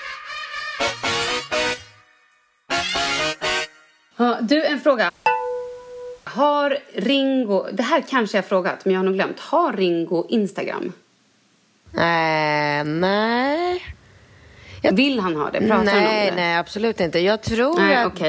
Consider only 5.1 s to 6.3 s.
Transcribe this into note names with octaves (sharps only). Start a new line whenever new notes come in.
B4 A5